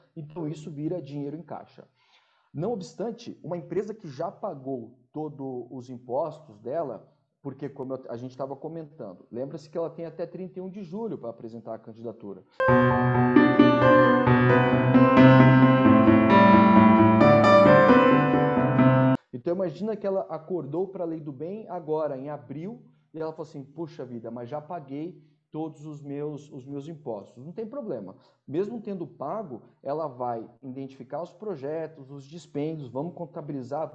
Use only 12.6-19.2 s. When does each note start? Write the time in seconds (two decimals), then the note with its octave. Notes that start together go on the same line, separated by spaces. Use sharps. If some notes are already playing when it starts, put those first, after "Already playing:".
Already playing: C5
12.68 B2
12.91 B2
13.14 B2
13.36 D4
13.59 D4
13.81 B2 C5
14.04 B3
14.27 B2
14.49 C3 B4
14.73 C3
14.94 C4
15.17 C3
15.40 C3
15.62 C4
15.85 A2
16.07 A2
16.30 G3
16.53 A2
16.76 A2
16.99 A2
17.21 D3 D5
17.44 G3 D5
17.65 D3 C5
17.88 C4 B4
18.11 D3
18.33 D3
18.57 C3
18.78 C3